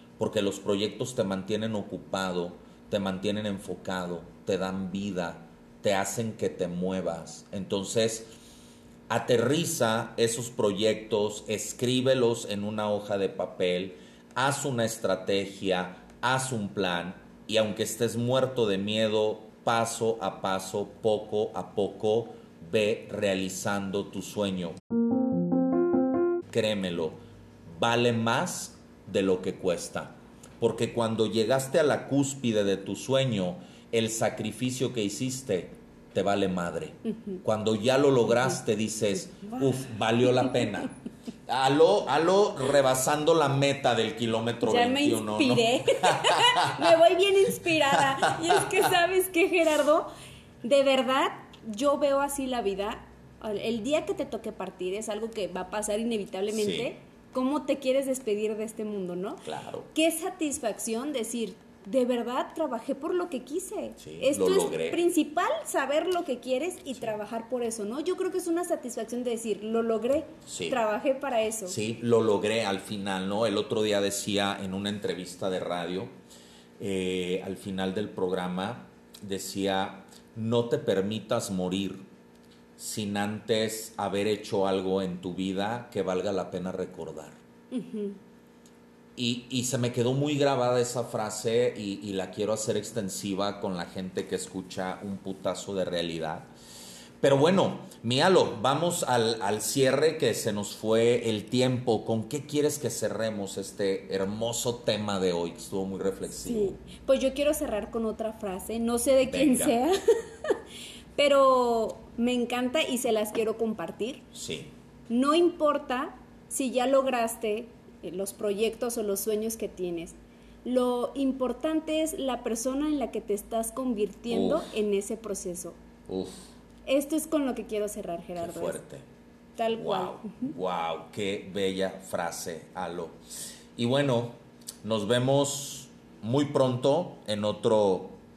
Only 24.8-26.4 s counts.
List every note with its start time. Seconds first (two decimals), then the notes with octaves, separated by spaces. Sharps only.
24.90 A#3
25.11 C4
25.32 F3
25.52 C4
25.72 F4
25.93 C4
26.14 F4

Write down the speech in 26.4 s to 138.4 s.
Créemelo, vale más de lo que cuesta. Porque cuando llegaste a la cúspide de tu sueño, el sacrificio que hiciste te vale madre. Cuando ya lo lograste, dices, uff, valió la pena. Aló, aló, rebasando la meta del kilómetro ya 21. Me inspiré. me voy bien inspirada. Y es que, ¿sabes qué, Gerardo? De verdad, yo veo así la vida. El día que te toque partir es algo que va a pasar inevitablemente. ¿Cómo te quieres despedir de este mundo, no? Claro. Qué satisfacción decir, de verdad trabajé por lo que quise. Sí, Esto lo es logré. principal, saber lo que quieres y trabajar por eso, ¿no? Yo creo que es una satisfacción de decir, lo logré, Sí. trabajé para eso. Sí, lo logré al final, ¿no? El otro día decía en una entrevista de radio, eh, al final del programa, decía, no te permitas morir sin antes haber hecho algo en tu vida que valga la pena recordar. Y, y se me quedó muy grabada esa frase y, y la quiero hacer extensiva con la gente que escucha un putazo de realidad. Pero bueno, Mialo, vamos al, al, cierre que se nos fue el tiempo. ¿Con qué quieres que cerremos este hermoso tema de hoy? Que estuvo muy reflexivo. Sí, pues yo quiero cerrar con otra frase, no sé de quién sea, pero me encanta y se las quiero compartir. Sí, No importa si ya lograste los proyectos o los sueños que tienes. Lo importante es la persona en la que te estás convirtiendo Uf. en ese proceso. uf, Esto es con lo que quiero cerrar, qué Gerardo. fuerte. Tal cual. Wow, wow, qué bella frase, Alo. Y bueno, nos vemos muy pronto en otro